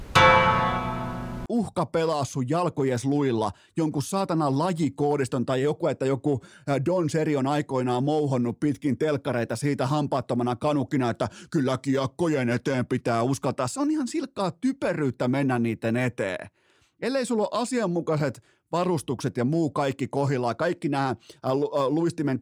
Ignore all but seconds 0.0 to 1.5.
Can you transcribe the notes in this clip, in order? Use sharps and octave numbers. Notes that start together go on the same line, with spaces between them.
B2 F3 F#3 A3 E4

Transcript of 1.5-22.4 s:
uhka pelaa sun jalkojes luilla jonkun saatana lajikoodiston tai joku, että joku Don Seri on aikoinaan mouhonnut pitkin telkkareita siitä hampaattomana kanukkina, että kyllä kiekkojen eteen pitää uskaltaa. Se on ihan silkkaa typeryyttä mennä niiden eteen. Ellei sulla ole asianmukaiset varustukset ja muu kaikki kohillaan, kaikki nämä luistimen